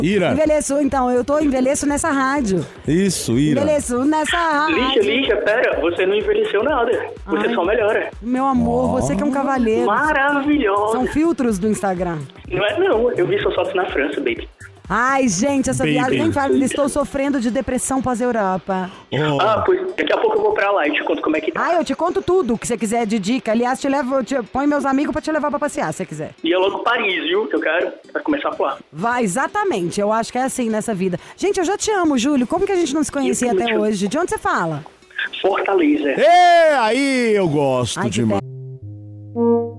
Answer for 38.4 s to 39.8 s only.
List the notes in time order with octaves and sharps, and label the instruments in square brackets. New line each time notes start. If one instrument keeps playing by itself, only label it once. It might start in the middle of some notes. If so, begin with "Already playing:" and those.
Already playing: [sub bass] C3
G#2
[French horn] A#3